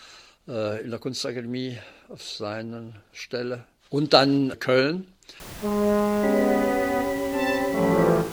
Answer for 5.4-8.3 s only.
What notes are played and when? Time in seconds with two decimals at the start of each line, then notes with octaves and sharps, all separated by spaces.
5.62 G#3
6.23 B3 C#4 G4 B5
7.33 C4 A5
7.72 A1 E3 F3 G3 A3